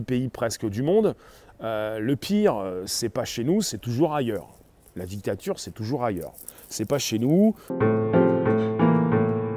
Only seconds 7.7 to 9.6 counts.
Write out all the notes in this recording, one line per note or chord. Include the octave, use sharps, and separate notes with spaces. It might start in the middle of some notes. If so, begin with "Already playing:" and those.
Already playing: F3 C4 G4
A2
F3 C4 G4
A2
E3 A#3
A2